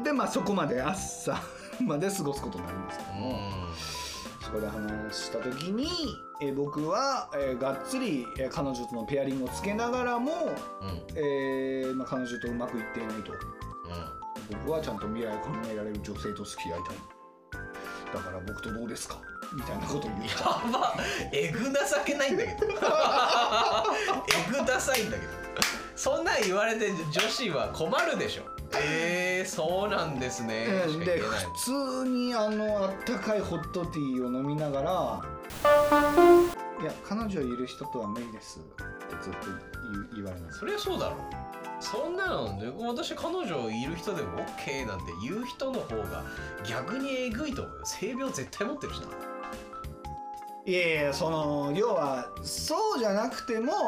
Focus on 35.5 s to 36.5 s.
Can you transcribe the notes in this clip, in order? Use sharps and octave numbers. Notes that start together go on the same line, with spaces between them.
D4
D4
F4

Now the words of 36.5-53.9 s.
「いや彼女いる人とは無理です」ってずっと言われます。そりゃそうだろ そんなので私彼女いる人でも OK なんて言う人の方が 逆にえぐいと思うよ。性病絶対持ってるしないやいやその要はそうじゃなくても